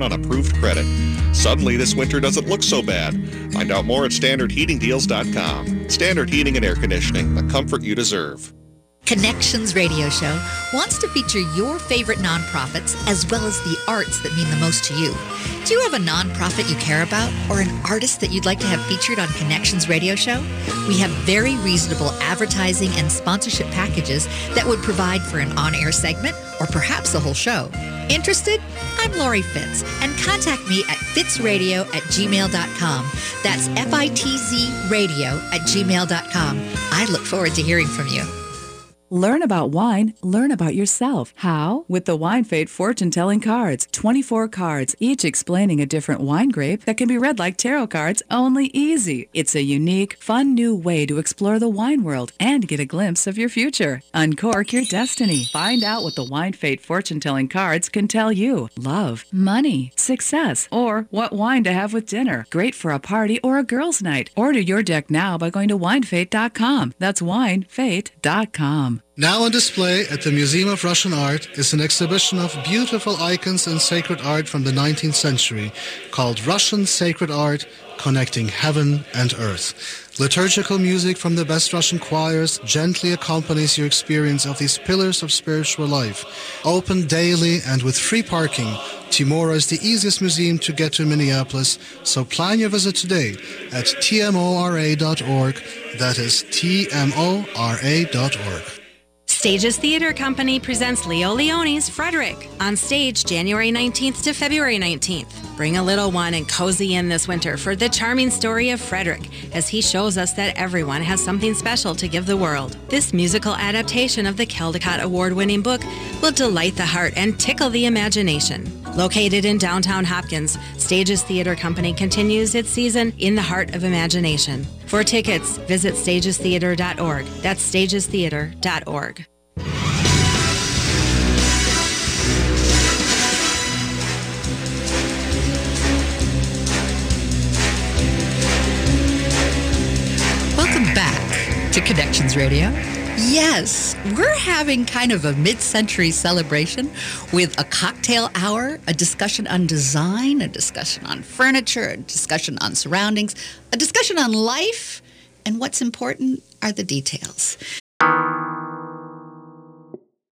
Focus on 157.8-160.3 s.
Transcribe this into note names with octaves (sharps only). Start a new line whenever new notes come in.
D#3 E3 B3